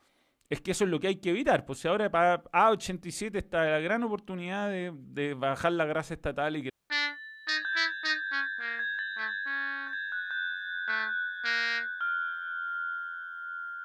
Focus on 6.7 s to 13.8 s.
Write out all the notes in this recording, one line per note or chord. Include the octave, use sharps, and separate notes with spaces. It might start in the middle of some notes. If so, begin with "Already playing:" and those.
D4 A6
D#4 A6
G#6
G6
E4 G#6
D#4
C#4
A#3 G#6
G#6
A6
A3 G6
C#4
G6
G#6
F#6
G6
A3 F#6
A#3
F6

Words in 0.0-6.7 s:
Es que eso es lo que hay que evitar. Pues ahora para A87 está la gran oportunidad de, bajar la grasa estatal y que